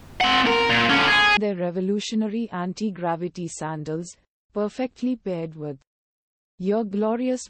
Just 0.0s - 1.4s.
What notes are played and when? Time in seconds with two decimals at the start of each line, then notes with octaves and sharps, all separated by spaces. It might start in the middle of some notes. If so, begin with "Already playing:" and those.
0.21 C4 F#5
0.47 A#4
0.70 A#2
0.90 D3 C#4
1.08 G#4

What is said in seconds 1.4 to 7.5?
their revolutionary anti gravity sandals, perfectly paired with your glorious